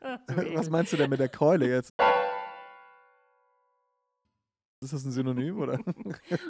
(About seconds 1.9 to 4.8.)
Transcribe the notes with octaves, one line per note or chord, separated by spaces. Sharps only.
B4 C#5 F5 G5 A5 B5